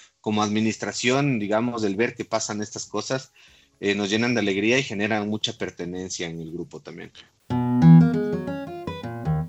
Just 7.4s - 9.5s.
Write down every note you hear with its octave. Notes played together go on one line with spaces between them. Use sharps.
B2
E3
A#3
G#3
F#3
C#4
F4
B4
A#2
D#2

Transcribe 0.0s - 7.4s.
como administración, digamos, el ver que pasan estas cosas, eh, nos llenan de alegría y generan mucha pertenencia en el grupo también.